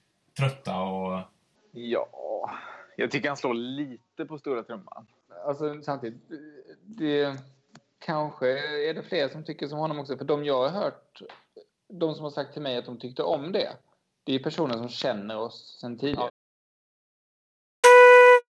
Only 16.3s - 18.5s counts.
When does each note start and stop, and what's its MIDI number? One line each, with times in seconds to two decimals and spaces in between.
17.84 18.35 71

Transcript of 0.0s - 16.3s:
trötta och... Ja, jag tycker han slår lite på stora trumman. Alltså samtidigt, det kanske är det fler som tycker som honom också. För de jag har hört, de som har sagt till mig att de tyckte om det, det är personer som känner oss sen tidigare.